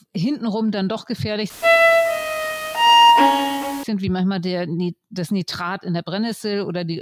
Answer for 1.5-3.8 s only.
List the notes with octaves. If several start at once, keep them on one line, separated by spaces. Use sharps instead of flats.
E5
D#5
A#5
C#4